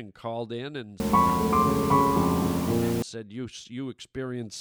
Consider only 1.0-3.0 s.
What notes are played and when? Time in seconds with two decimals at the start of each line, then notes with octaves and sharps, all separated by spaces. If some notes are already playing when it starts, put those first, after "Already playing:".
Already playing: E1 D2
1.13 F2 B5 C#6
1.40 A3
1.53 C6 D6
1.64 C#3
1.90 C#3 B5 C#6
2.16 F2
2.42 F2
2.68 A#2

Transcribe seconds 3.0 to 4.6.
said you you experienced